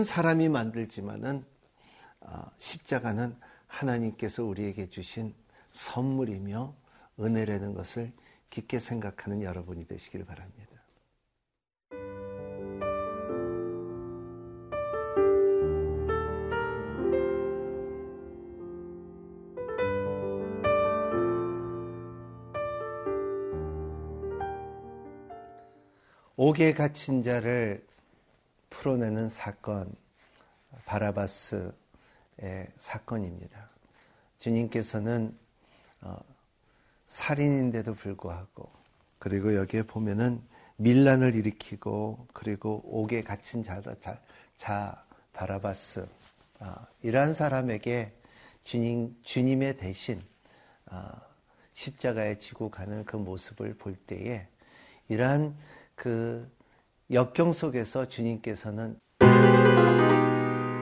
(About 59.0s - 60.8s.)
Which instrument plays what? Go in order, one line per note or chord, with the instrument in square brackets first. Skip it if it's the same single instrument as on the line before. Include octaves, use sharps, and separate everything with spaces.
[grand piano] B2 G#3 B3 [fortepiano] G4 B4
[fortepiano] G#4 C5
G4 B4
G#4 C5
G4 B4
F4 G#4
F4 G#4
D#4 G4
D#4 G4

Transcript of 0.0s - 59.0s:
사람이 만들지만은 어, 십자가는 하나님께서 우리에게 주신 선물이며 은혜라는 것을 깊게 생각하는 여러분이 되시길 바랍니다. 옥에 갇힌 자를 풀어내는 사건, 바라바스의 사건입니다. 주님께서는 어, 살인인데도 불구하고 그리고 여기에 보면은 밀란을 일으키고 그리고 옥에 갇힌 자, 자, 자 바라바스 어, 이러한 사람에게 주님 주님의 대신 어, 십자가에 지고 가는 그 모습을 볼 때에 이러한 그 역경 속에서 주님께서는